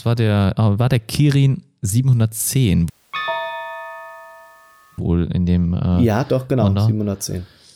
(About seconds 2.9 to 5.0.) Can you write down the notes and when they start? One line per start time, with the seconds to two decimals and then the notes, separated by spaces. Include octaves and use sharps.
3.14 C#6 D#6 A6
3.28 E5 A#5